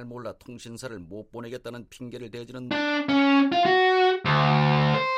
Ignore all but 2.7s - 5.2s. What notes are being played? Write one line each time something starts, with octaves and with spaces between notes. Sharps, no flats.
D4
C#4
F4
F#4
D2
C5